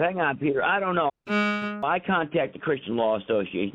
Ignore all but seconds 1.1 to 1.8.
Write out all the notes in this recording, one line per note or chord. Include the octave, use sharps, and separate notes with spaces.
G#3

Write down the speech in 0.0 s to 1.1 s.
Hang on, Peter. I don't know.